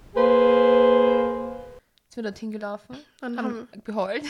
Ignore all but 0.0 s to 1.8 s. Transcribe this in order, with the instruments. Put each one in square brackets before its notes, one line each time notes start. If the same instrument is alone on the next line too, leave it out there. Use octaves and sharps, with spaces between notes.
[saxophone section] A#3 G#4 B4 C5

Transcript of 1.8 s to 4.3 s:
Sind wir dorthin gelaufen, Dann haben geheult.